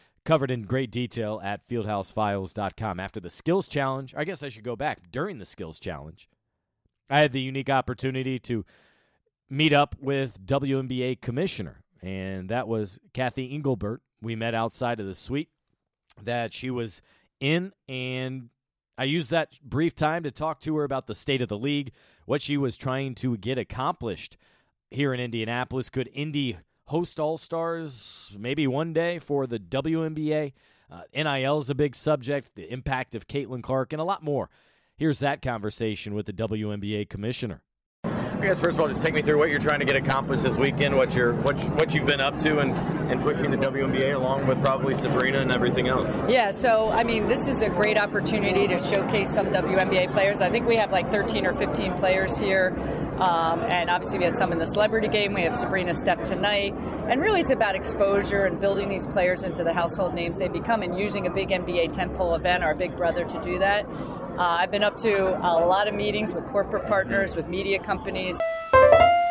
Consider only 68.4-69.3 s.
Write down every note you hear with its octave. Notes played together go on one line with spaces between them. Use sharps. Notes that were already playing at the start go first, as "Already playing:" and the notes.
Already playing: E5
C5
D5
E5
F5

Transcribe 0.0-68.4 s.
covered in great detail at FieldhouseFiles.com. After the skills challenge, I guess I should go back during the skills challenge. I had the unique opportunity to meet up with WNBA commissioner, and that was Cathy Engelbert. We met outside of the suite that she was in, and I used that brief time to talk to her about the state of the league, what she was trying to get accomplished here in Indianapolis. Could Indy host All Stars maybe one day for the WNBA? Uh, NIL is a big subject, the impact of Caitlin Clark, and a lot more. Here's that conversation with the WNBA commissioner. I guess first of all, just take me through what you're trying to get accomplished this weekend, what you're what what you've been up to, and and pushing the WNBA along with probably Sabrina and everything else. Yeah, so I mean, this is a great opportunity to showcase some WNBA players. I think we have like 13 or 15 players here, um, and obviously we had some in the celebrity game. We have Sabrina Steph tonight, and really it's about exposure and building these players into the household names they become, and using a big NBA tentpole event, our big brother, to do that. Uh, I've been up to a lot of meetings with corporate partners, with media companies,